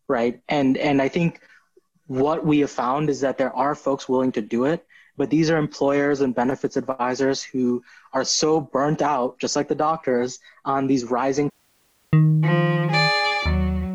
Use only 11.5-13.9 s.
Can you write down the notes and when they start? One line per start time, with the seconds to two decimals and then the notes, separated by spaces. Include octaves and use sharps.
12.13 D#3
12.43 F3
12.90 G#4 D5
13.46 D#2 F#3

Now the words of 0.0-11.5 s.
right? And and I think what we have found is that there are folks willing to do it, but these are employers and benefits advisors who are so burnt out, just like the doctors, on these rising